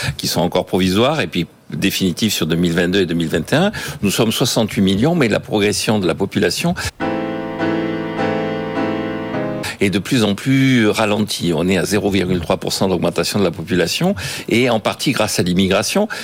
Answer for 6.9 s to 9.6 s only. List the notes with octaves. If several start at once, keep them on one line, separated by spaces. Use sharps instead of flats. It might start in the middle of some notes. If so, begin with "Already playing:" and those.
G#2 E3 A3 C4 E4
G#2 E3 A3 C4 E4
G#2 E3 A3 C4 E4
G#2 E3 A3 C4 E4
C3 E3 G#3 C4 D#4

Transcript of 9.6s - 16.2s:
est de plus en plus ralentie. On est à 0,3% d'augmentation de la population et en partie grâce à l'immigration.